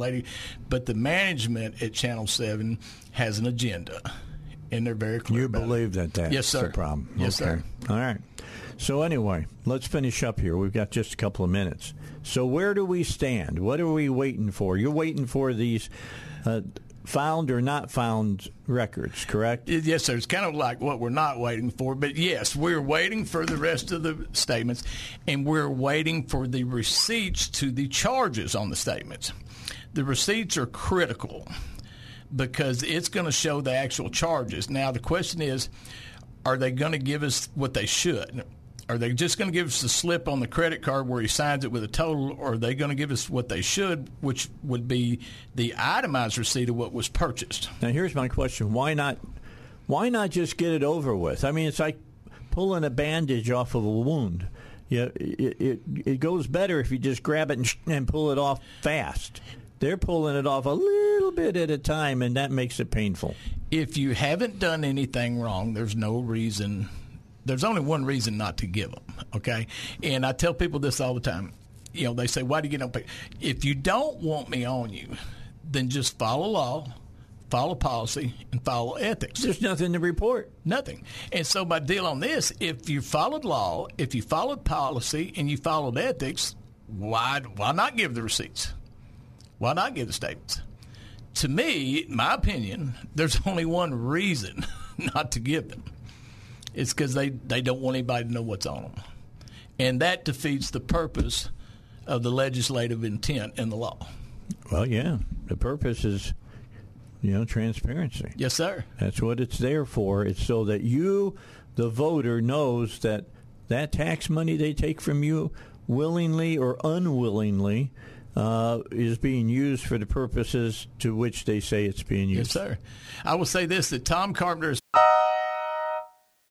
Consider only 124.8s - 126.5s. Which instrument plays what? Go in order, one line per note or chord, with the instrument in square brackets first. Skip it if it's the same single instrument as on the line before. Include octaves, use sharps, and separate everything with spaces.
[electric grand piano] D#5 F#5 A#5 D#6 E6